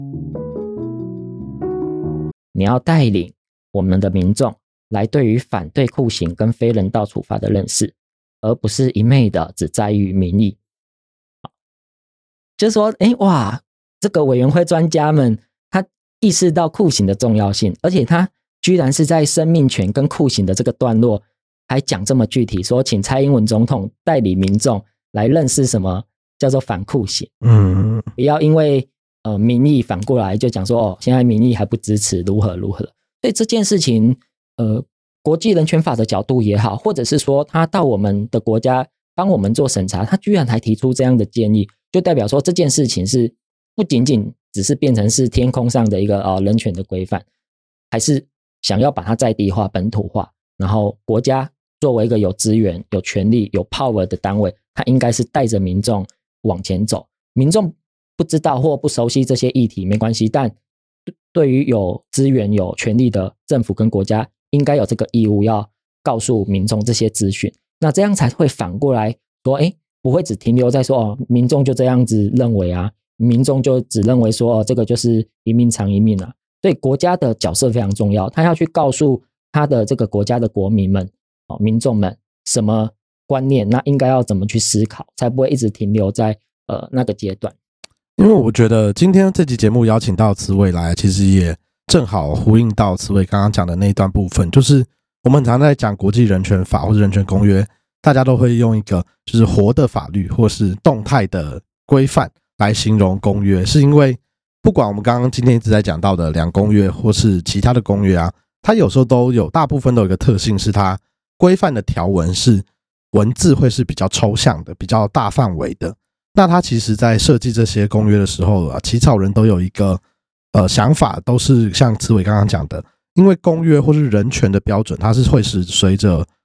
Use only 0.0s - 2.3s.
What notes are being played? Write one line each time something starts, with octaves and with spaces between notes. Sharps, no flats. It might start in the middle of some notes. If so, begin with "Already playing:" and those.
Already playing: C#3
D#2
A3 B4
A3 G#4
B2 E4
F#3
B2
C#2
D#3 F#4
D#3
D#2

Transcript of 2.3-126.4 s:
你要带领我们的民众来对于反对酷刑跟非人道处罚的认识，而不是一昧的只在于民意。”就是说，哎哇，这个委员会专家们他意识到酷刑的重要性，而且他居然是在生命权跟酷刑的这个段落还讲这么具体，说请蔡英文总统代理民众来认识什么叫做反酷刑，嗯，不要因为呃民意反过来就讲说哦，现在民意还不支持如何如何，所以这件事情，呃，国际人权法的角度也好，或者是说他到我们的国家帮我们做审查，他居然还提出这样的建议。就代表说这件事情是不仅仅只是变成是天空上的一个呃人权的规范，还是想要把它在地化、本土化。然后国家 作为一个有资源、有权力、有 power 的单位，它应该是带着民众 往前走。民众不知道或不熟悉这些议题没关系，但对于有资源、有权力的政府跟国家，应该有这个义务要告诉民众这些资讯。那这样才会反过来说，哎。不会只停留在说哦，民众就这样子认为啊，民众就只认为说哦，这个就是一命偿一命啊。对国家的角色非常重要，他要去告诉他的这个国家的国民们哦，民众们什么观念，那应该要怎么去思考，才不会一直停留在呃那个阶段。因为我觉得今天这集节目邀请到慈伟来，其实也正好呼应到慈伟刚刚讲的那一段部分，就是我们常在讲国际人权法或者人权公约，大家都会用一个就是活的法律或是动态的规范来形容公约，是因为不管我们刚刚今天一直在讲到的两公约或是其他的公约啊，它有时候都有大部分都有一个特性，是它规范的条文是文字会是比较抽象的、比较大范围的。那它其实，在设计这些公约的时候啊，起草人都有一个呃想法，都是像慈伟刚刚讲的，因为公约或是人权的标准，它是会是随着